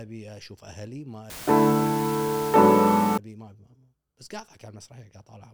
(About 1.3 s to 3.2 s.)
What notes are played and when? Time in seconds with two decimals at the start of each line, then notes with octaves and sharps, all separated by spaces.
1.47 D3 A3 E4 A4
2.54 G#2 F#3 B3 D4 A4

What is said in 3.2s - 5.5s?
أبي ما, ما بس قاعد أضحك على المسرحية قاعد طالعها